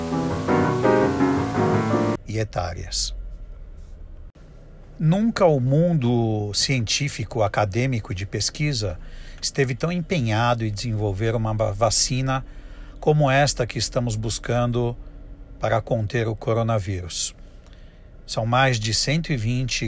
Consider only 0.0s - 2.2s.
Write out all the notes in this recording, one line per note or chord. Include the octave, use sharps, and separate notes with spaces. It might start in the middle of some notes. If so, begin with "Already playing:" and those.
Already playing: E2
C3 E3
G#1
G2 D#3 F#3 B3
B2
G#3 C4 D#4 G4
F#1
F#2 C#3
A1
G#2 D#3 F#3 A#3
A2
F3 A#3 D4